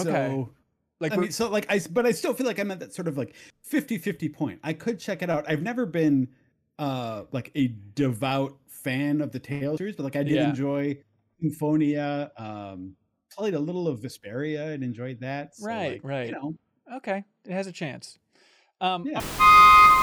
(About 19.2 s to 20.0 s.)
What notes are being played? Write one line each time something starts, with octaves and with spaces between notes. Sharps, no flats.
C6 D#6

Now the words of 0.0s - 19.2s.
So, Like, I mean, so like I, but I still feel like I'm at that sort of like 50-50 point. I could check it out. I've never been uh like a devout fan of the Tales series, but like I did Yeah. enjoy Symphonia. Um, played a little of Vesperia and enjoyed that. So, Right, like, right. You know, okay, it has a chance. Um, Yeah.